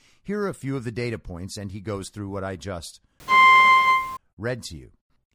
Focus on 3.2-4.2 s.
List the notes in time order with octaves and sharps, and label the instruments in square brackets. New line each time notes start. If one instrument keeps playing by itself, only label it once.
[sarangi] C6